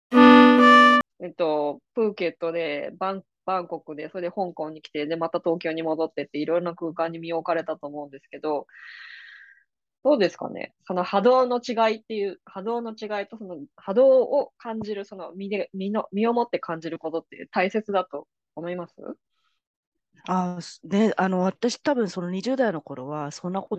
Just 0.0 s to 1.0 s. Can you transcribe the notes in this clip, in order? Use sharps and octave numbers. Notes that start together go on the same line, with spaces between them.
B3 D4
D5